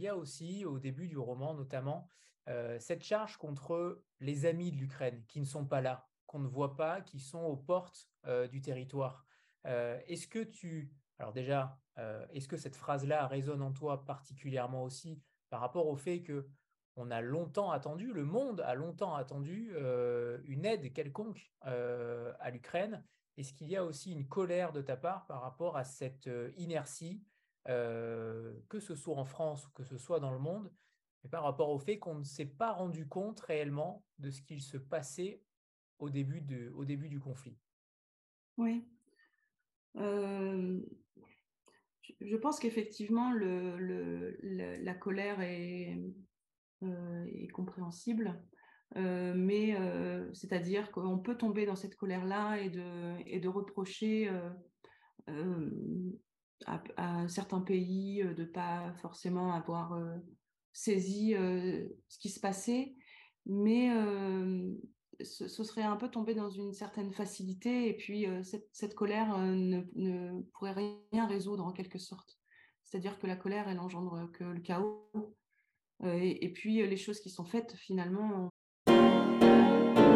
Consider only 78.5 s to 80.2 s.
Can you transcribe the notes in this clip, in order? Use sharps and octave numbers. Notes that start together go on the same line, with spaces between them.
D#3 G3 A#3 C#4 F4
D#3 G3 A#3 C#4 F4
C#3 E3 A3 D4 F4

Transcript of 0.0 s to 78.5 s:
y a aussi, au début du roman notamment, euh, cette charge contre les amis de l'Ukraine qui ne sont pas là, qu'on ne voit pas, qui sont aux portes euh, du territoire. est-ce que tu... Alors déjà, est-ce que cette phrase-là résonne en toi particulièrement aussi par rapport au fait que on a longtemps attendu, le monde a longtemps attendu euh, une aide quelconque euh, à l'Ukraine. Est-ce qu'il y a aussi une colère de ta part par rapport à cette euh, inertie, que ce soit en France ou que ce soit dans le monde, et par rapport au fait qu'on ne s'est pas rendu compte réellement de ce qu'il se passait au début, du conflit? Oui. je pense qu'effectivement, la colère est et compréhensible. Euh, mais euh, c'est-à-dire qu'on peut tomber dans cette colère-là et de, et de reprocher à, certains pays de pas forcément avoir saisi ce qui se passait, mais ce, serait un peu tomber dans une certaine facilité et puis cette, colère ne, pourrait rien résoudre en quelque sorte. C'est-à-dire que la colère, elle engendre que le chaos. Et, puis les choses qui sont faites, finalement,